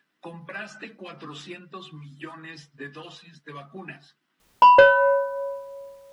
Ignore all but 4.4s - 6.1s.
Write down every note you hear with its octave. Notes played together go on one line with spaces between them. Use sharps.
B5
C#5